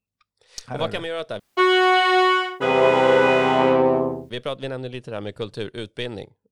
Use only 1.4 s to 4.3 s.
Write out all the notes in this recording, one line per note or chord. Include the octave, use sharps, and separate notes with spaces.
F#4
E2 C3 G3 G#4 B4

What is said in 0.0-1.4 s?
vad kan man göra åt det här?